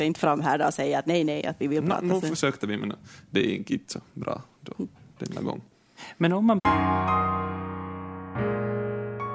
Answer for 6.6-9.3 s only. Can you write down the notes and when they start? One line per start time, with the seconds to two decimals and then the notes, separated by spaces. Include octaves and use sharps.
6.65 F#2 D#3 F#3 G#5 C6
7.08 C6 D#6
8.35 A#2 G#3
9.20 C#6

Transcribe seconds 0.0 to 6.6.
inte framhärda och säga att nej, nej, att vi vill prata? No, nu försökte vi, men det gick inte så bra då, denna gång. Men om man